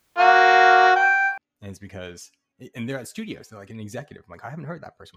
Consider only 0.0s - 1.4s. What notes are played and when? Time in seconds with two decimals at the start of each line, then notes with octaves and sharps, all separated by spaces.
0.19 A#3 F#4
0.96 G5